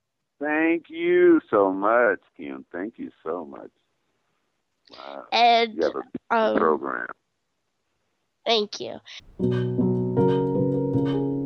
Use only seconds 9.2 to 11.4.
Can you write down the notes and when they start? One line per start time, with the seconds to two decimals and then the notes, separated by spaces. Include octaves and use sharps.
9.39 B2 F#3
9.78 B2 F#3
10.17 C#3 F#3 A#4
10.55 C#3 F#3 B4
10.74 A#4
10.93 C#3 F3 A#4
11.13 G#4